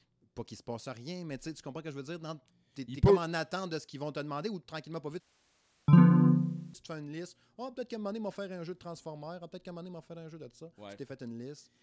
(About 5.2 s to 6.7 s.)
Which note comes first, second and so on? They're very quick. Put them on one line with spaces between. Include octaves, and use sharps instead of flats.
D3 F3 B3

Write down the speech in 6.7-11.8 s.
tu te fais une liste. Oh, peut-être qu'à un moment donné, ils un jeu de Transformers. Ah, peut-être qu'à un moment donné, ils un jeu de ça. Ouais. Tu t'es fait une liste.